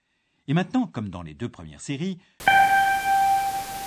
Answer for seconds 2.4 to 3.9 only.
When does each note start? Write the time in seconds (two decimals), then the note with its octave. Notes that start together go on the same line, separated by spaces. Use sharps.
2.48 G5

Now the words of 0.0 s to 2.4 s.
Et maintenant, comme dans les deux premières séries,